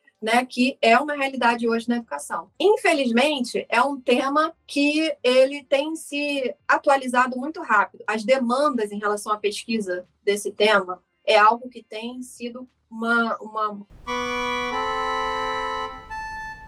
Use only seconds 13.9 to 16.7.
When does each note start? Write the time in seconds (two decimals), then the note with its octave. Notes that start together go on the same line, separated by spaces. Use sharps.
14.07 B3 B5 C#6 D6
14.71 C4 A4 B5
16.10 A5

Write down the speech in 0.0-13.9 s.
né, que é uma realidade hoje na educação. Infelizmente, é um tema que ele tem se atualizado muito rápido. As demandas em relação à pesquisa desse tema é algo que tem sido uma, uma,